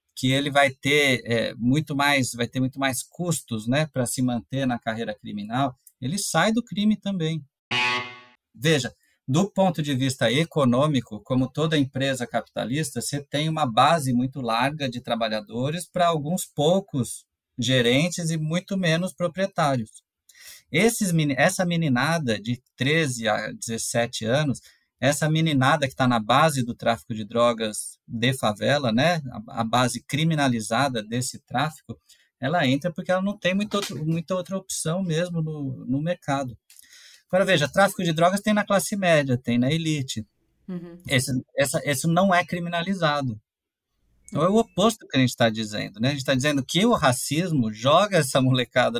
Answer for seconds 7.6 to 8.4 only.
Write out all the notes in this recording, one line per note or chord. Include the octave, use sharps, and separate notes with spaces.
B2